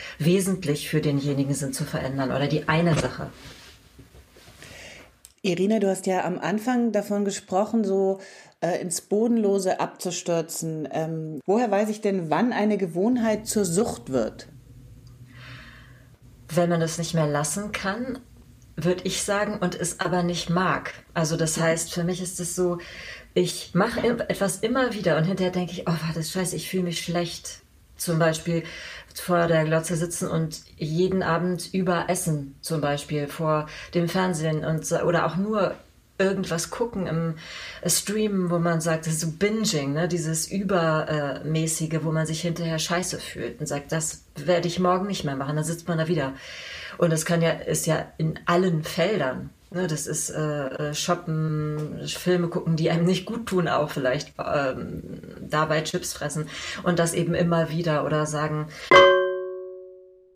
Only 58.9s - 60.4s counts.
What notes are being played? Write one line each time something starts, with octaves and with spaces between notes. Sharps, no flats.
F#4 C#5 C#6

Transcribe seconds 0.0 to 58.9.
wesentlich für denjenigen sind, zu verändern oder die eine Sache. Irina, du hast ja am Anfang davon gesprochen, so äh, ins Bodenlose abzustürzen. Ähm, woher weiß ich denn, wann eine Gewohnheit zur Sucht wird? Wenn man das nicht mehr lassen kann, würde ich sagen, und es aber nicht mag. Also das heißt, für mich ist es so, ich mache etwas immer wieder und hinterher denke ich, oh, das ist scheiße, ich fühle mich schlecht. Zum Beispiel vor der Glotze sitzen und jeden Abend über essen, zum Beispiel vor dem Fernsehen und oder auch nur irgendwas gucken im Stream, wo man sagt, das ist so Binging, ne? dieses Übermäßige, wo man sich hinterher scheiße fühlt und sagt, das werde ich morgen nicht mehr machen, dann sitzt man da wieder. Und das kann ja, ist ja in allen Feldern. Ne, das ist äh, äh Shoppen, Filme gucken, die einem nicht gut tun, auch vielleicht ähm, dabei Chips fressen und das eben immer wieder oder sagen,